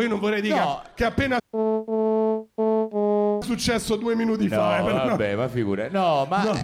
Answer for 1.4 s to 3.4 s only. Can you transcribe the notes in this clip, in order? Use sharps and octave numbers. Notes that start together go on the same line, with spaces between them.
A3
A3
A3
G#3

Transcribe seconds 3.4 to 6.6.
successo due minuti No, fa. eh, però no. vabbè, ma figura. No, ma No, eh,